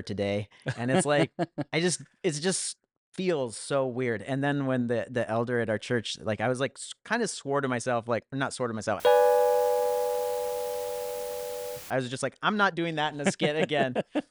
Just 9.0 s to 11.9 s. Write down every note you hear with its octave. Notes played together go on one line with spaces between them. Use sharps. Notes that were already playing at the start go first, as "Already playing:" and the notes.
B4 D5 G#5